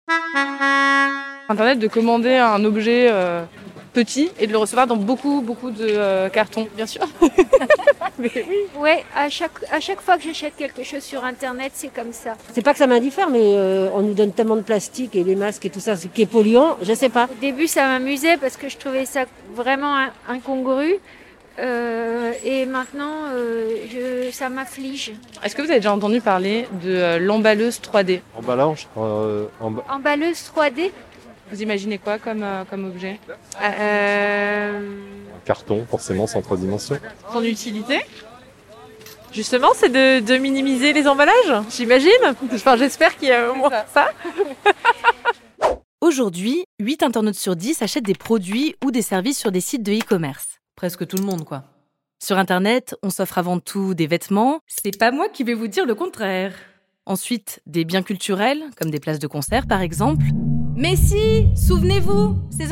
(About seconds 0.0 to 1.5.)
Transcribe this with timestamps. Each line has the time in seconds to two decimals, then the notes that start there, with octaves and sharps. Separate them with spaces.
0.09 E4
0.35 C#4
0.60 C#4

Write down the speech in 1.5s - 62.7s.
Internet de commander un objet euh, petit et de le recevoir dans beaucoup, beaucoup de euh, cartons? Bien sûr. Mais oui. Ouais, à chaque, à chaque fois que j'achète quelque chose sur Internet, c'est comme ça. C'est pas que ça m'indiffère, mais euh, on nous donne tellement de plastique et les masques et tout ça, ce qui est polluant, je sais pas. Au début, ça m'amusait parce que je trouvais ça vraiment in- incongru. Euh, et maintenant, euh, je, ça m'afflige. Est-ce que vous avez déjà entendu parler de euh, l'emballeuse 3D Emballage, euh, emba- Emballeuse 3D Vous imaginez quoi comme, euh, comme objet euh, carton, forcément, sans trois dimensions. Son utilité Justement, c'est de, de minimiser les emballages, j'imagine. Enfin, j'espère qu'il y a au moins ça. Aujourd'hui, 8 internautes sur 10 achètent des produits ou des services sur des sites de e-commerce. Presque tout le monde, quoi. Sur Internet, on s'offre avant tout des vêtements. C'est pas moi qui vais vous dire le contraire. Ensuite, des biens culturels, comme des places de concert par exemple. Mais si, souvenez-vous, ces